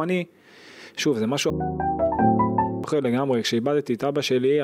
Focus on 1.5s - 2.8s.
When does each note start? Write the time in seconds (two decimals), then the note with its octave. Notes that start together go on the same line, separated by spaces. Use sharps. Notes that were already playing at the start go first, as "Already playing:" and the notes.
Already playing: D#2 D#3 F#3 C4
1.60 F#5
1.80 G5
1.99 E5
2.12 A5
2.19 A2 F#3 A3 C4 G5
2.39 B5
2.58 A5